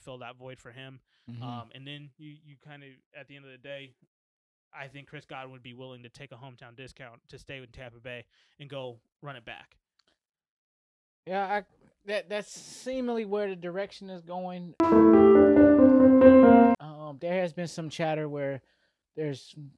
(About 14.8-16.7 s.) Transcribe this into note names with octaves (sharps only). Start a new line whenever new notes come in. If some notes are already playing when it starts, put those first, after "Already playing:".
Already playing: E4
A3
G4
D4
D4
C4
C4
C4
A#3